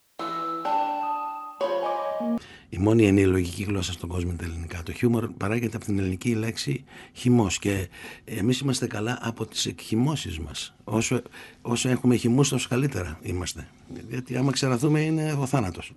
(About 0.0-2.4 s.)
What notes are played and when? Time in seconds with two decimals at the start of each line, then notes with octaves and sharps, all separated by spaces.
0.19 E3 E6
0.65 D4 G5 A5
1.03 D#6
1.61 F3 C#5 B5
1.83 D#5 G#5 D6
2.20 A#3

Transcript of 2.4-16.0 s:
η μόνη ενοιολογική γλώσσα στον κόσμο είναι τα ελληνικά. Το χιούμορ παράγεται από την ελληνική λέξη χυμός. Και εμείς είμαστε καλά από τις εκχυμώσεις μας. Όσο, όσο έχουμε χυμούς, τόσο καλύτερα είμαστε. Γιατί άμα ξεραθούμε είναι ο θάνατος.